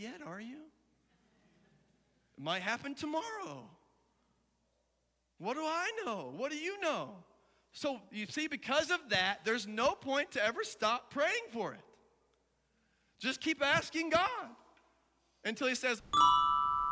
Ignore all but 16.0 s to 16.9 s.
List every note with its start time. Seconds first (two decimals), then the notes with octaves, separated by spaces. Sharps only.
16.13 D6
16.17 E6
16.21 B5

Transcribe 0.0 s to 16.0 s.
yet, are you? It might happen tomorrow. What do I know? What do you know? So you see, because of that, there's no point to ever stop praying for it. Just keep asking God until He says,